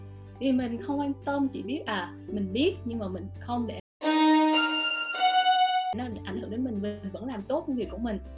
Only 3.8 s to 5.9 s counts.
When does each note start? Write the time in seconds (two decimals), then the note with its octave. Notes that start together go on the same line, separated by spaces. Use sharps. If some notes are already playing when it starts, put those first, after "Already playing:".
4.03 D#4
4.53 F6
5.15 F#5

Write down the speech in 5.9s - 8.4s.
nó ảnh hưởng đến mình mình vẫn làm tốt công việc của mình.